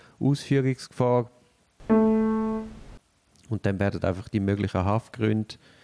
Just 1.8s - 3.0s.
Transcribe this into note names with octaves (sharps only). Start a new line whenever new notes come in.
A3